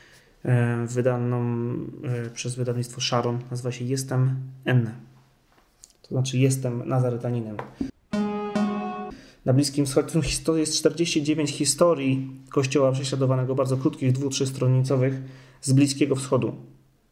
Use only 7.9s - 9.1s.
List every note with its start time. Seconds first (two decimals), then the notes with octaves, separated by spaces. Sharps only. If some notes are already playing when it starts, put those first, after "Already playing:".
8.13 G#3 G#4
8.55 G#3 F#4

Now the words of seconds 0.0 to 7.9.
e, wydaną e, przez wydawnictwo Sharon. Nazywa się Jestem N. To znaczy Jestem Nazaretaninem.